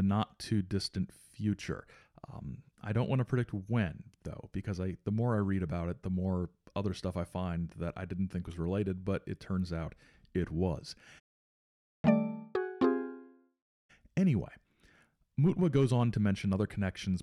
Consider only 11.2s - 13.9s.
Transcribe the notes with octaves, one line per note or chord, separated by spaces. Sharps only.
D#3 G3 A3 D5
F#4 G#4
C4 F4 G4 G#4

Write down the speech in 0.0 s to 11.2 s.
not too distant future. Um, I don't want to predict when, though, because I the more I read about it, the more other stuff I find that I didn't think was related, but it turns out it was.